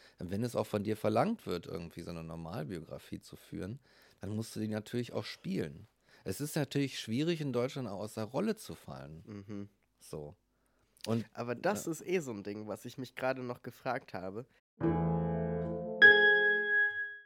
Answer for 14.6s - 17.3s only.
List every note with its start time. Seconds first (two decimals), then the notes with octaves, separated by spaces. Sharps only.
14.80 E2 E3 F3 A3
16.02 G#4 G#6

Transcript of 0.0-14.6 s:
Wenn es auch von dir verlangt wird, irgendwie so eine Normalbiografie zu führen, dann musst du die natürlich auch spielen. Es ist natürlich schwierig, in Deutschland auch aus der Rolle zu fallen. So. Und Aber das ist eh so ein Ding, was ich mich gerade noch gefragt habe.